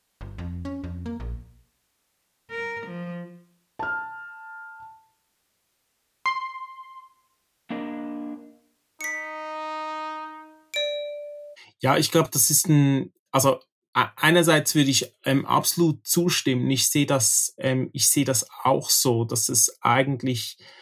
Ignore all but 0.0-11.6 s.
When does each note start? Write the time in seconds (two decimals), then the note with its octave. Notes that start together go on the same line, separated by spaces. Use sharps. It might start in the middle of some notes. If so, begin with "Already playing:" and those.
0.21 G1
0.38 F2
0.65 C#4
0.84 F2
1.06 A#3
1.20 A#1
2.50 A#4
2.87 F3
3.79 A5 F6
6.26 C6
7.70 A#3 D4 A#4 D#5
9.01 D#4 B6 C#7
10.74 D5 D7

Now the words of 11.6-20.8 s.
Ja, ich glaube, das ist ein, also einerseits würde ich ähm, absolut zustimmen. Ich sehe das, ähm, ich sehe das auch so, dass es eigentlich